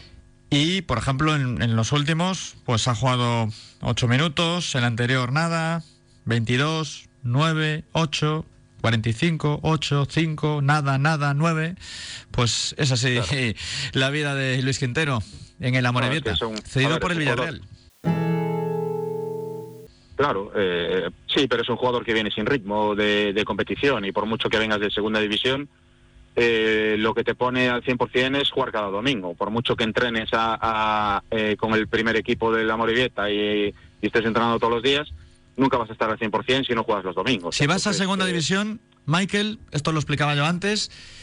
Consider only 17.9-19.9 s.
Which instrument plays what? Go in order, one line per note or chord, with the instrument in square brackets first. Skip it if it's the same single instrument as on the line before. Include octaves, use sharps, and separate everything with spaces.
[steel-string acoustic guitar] B2 E3 G#4 A4